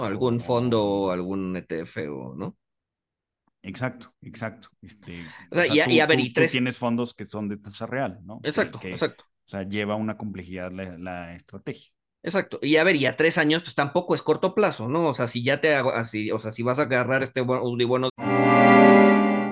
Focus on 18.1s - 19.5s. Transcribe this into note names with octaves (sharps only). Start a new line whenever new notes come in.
B2 G#3 C#4 D4 G4 F5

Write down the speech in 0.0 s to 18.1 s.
O algún fondo algún ETF o, ¿no? Exacto, exacto. Este, o sea, o sea y, tú, y, a ver, tú, y tres... tú tienes fondos que son de tasa real, ¿no? Exacto, que, exacto. O sea, lleva una complejidad la, la, estrategia. Exacto. Y a ver, y a tres años, pues tampoco es corto plazo, ¿no? O sea, si ya te hago así, o sea, si vas a agarrar este Udibono